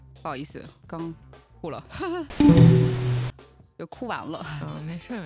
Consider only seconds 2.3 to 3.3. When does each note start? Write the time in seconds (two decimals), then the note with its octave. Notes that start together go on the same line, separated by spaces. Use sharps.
2.40 D4
2.49 E3
2.57 B2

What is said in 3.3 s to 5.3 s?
就哭完了，嗯，没事。